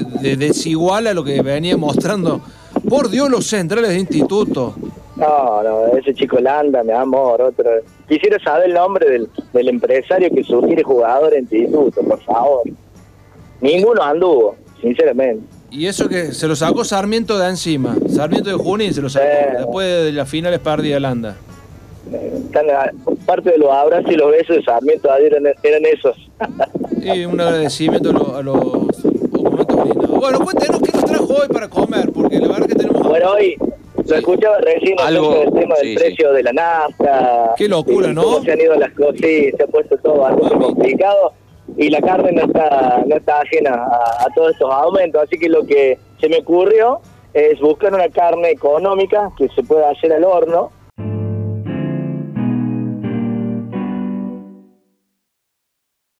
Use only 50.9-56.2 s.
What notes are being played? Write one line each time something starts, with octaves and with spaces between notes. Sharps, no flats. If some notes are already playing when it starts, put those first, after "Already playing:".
G#2 F3 A3 D4
D3 F3 G#3 C4 E4
B2 G#3 B3 D#4 G#4
A#2 G3 A#3 D4 G4
G3 B3 D4 F#4 B4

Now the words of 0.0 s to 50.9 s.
de desigual a lo que venía mostrando. Por Dios, los centrales de Instituto. No, no, ese chico Landa, mi amor, otro. Quisiera saber el nombre del, del empresario que sugiere jugador en instituto, por favor. Ninguno anduvo, sinceramente. Y eso que se lo sacó Sarmiento de encima. Sarmiento de Junín se lo sacó. Sí. Después de las finales perdida Landa. Parte de los abrazos y los besos de Sarmiento ayer eran, eran esos. Y un agradecimiento a, lo- a los. Bueno, cuéntenos qué nos trajo hoy para comer, porque la verdad que tenemos. Bueno, hoy lo escuchaba recién Algo, del tema sí, del sí. precio de la nafta. Qué locura, ¿no? Cómo se han ido las cosas, sí, se ha puesto todo Mami. complicado y la carne no está, no está ajena a, a todos estos aumentos. Así que lo que se me ocurrió es buscar una carne económica que se pueda hacer al horno